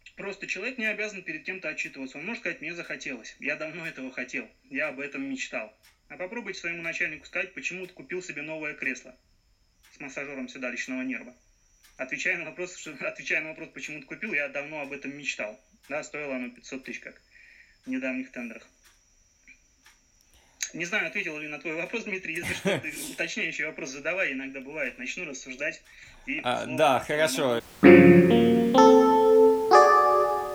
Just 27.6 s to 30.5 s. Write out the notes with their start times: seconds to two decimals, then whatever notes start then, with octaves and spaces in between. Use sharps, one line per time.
27.83 G2 C#3 F3 F#3
28.30 A#3
28.74 C4 A4
29.71 F#4 G#4 D5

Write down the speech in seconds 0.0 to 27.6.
Просто человек не обязан перед кем-то отчитываться. Он может сказать, мне захотелось. Я давно этого хотел. Я об этом мечтал. А попробуйте своему начальнику сказать, почему ты купил себе новое кресло с массажером седалищного нерва. Отвечая на вопрос, что, отвечая на вопрос, почему ты купил, я давно об этом мечтал. Да, стоило оно 500 тысяч, как в недавних тендерах. Не знаю, ответил ли на твой вопрос, Дмитрий. Если что, ты уточняющий вопрос задавай, иногда бывает. Начну рассуждать. И а, да, хорошо.